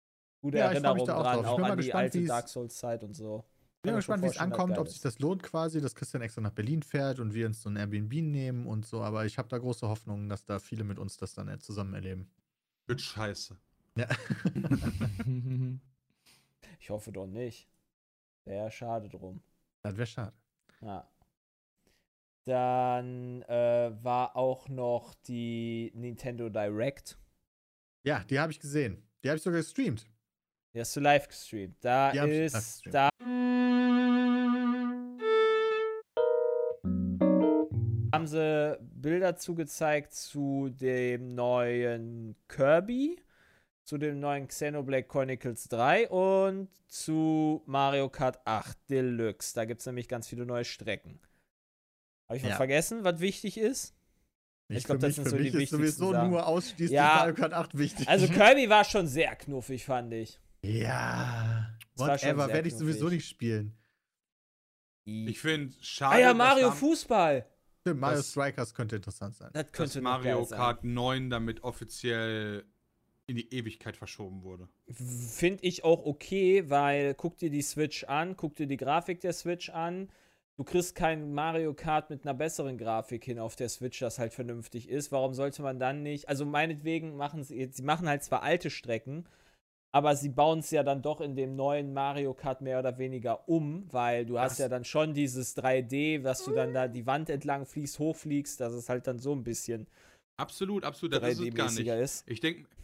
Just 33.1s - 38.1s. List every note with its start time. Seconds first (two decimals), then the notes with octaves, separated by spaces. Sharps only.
33.25 B3
35.21 A4
36.17 A#4 B4 D#5
36.84 F2 F#3 G#3 B3
37.21 F#3 B3 C4 D#4 C#5 D5
37.41 D#4 A4 A#4 E5
37.71 G2 A#2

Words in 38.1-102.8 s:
haben sie Bilder zugezeigt zu dem neuen Kirby, zu dem neuen Xenoblade Chronicles 3 und zu Mario Kart 8 Deluxe. Da gibt es nämlich ganz viele neue Strecken. Habe ich was Ja. vergessen, was wichtig ist? Ich glaub, für das sind für so die wichtigsten sowieso Sachen. nur ausschließlich Ja. Mario Kart 8 wichtig. Also Kirby war schon sehr knuffig, fand ich. ja. Whatever, werde ich sowieso nicht spielen. Ich finde schade, ah ja, dass Mario Fußball. Stimmt, Mario Das- Strikers könnte interessant sein. Das dass könnte noch Mario. Kart 9 damit offiziell in die Ewigkeit verschoben wurde. Finde ich auch okay, weil guck dir die Switch an, guck dir die Grafik der Switch an. Du kriegst kein Mario Kart mit einer besseren Grafik hin auf der Switch, das halt vernünftig ist. Warum sollte man dann nicht? Also meinetwegen machen sie sie machen halt zwar alte Strecken, aber sie bauen es ja dann doch in dem neuen Mario Kart mehr oder weniger um, weil du hast Das- ja dann schon dieses 3D, was du dann da die Wand entlang fliegst, hochfliegst, dass es halt dann so ein bisschen Absolut, absolut. Das ist es gar nicht. 3D-mäßiger ist. Ich denke